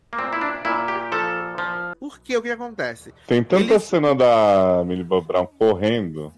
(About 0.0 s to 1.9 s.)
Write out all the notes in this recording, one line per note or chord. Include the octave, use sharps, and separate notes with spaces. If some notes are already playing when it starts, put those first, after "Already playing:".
A#3
A#2 C4
E4
D4
A#2 E4
G4
F3 A4
F3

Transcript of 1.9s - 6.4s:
Porque o que acontece? Tem tanta Eles- cena da Millie Bob Brown correndo.